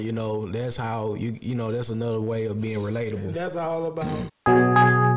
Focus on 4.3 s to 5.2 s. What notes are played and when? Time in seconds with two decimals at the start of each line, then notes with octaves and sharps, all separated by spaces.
4.46 B2 F#3 G#4
4.76 G#4